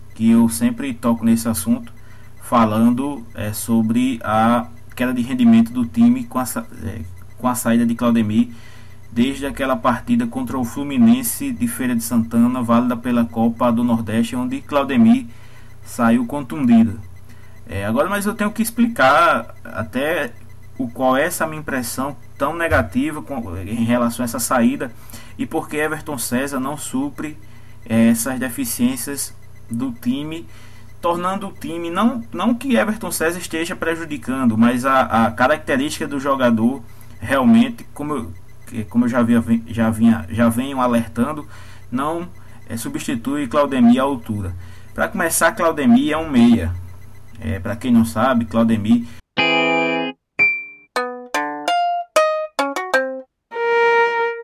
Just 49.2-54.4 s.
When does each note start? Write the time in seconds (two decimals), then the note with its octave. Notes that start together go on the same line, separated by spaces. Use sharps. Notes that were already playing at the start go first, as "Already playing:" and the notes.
49.38 E3 C4 G#4 D7
50.39 D7
50.96 B3
51.34 D3
51.68 F5
52.16 D#5
52.59 C#4
52.76 F#4
52.94 C4
53.57 A#4